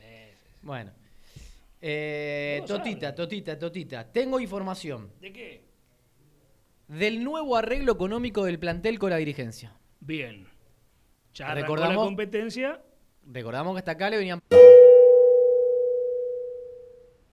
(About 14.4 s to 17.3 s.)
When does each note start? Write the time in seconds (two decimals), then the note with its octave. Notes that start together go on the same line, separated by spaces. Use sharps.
14.51 A#4 B4 D#5 G5